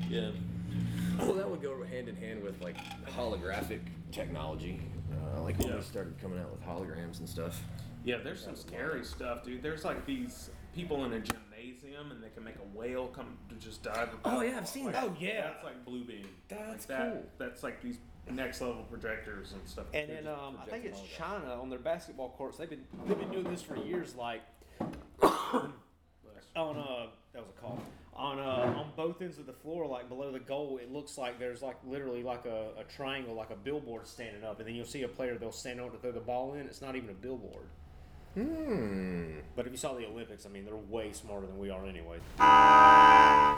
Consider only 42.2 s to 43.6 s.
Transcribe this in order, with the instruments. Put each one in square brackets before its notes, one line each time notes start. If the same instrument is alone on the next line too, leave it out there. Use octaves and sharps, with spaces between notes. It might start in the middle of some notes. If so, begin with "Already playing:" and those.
[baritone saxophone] D2 [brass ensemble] D#4 G5 [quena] B5 [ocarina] D#6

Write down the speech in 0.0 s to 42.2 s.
Yeah. Well, that would go hand in hand with like holographic technology, uh, like when Yeah. we started coming out with holograms and stuff. Yeah, there's some scary stuff, dude. There's like these people in a gymnasium, and they can make a whale come to just dive. Oh, yeah, I've seen like, that. Oh, yeah. that's like blue beam. That's like that, cool. That's like these next level projectors and stuff. And then um, I think it's. China on their basketball courts. They've been they've been doing this for years. Like on uh that was a call on uh on both ends of the floor, like below the goal, it looks like there's like literally like a, a triangle, like a billboard standing up, and then you'll see a player they'll stand on to throw the ball in. It's not even a billboard. Hmm. But if you saw the Olympics, I mean, they're way smarter than we are anyway.